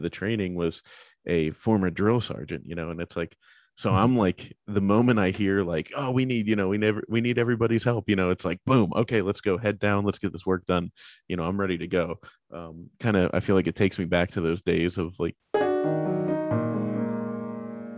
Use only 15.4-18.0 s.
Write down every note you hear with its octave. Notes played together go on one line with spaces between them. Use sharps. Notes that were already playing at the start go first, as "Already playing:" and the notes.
G#4
D4 F#4
D#3
F#3
D#4
A#2
G#3
A#3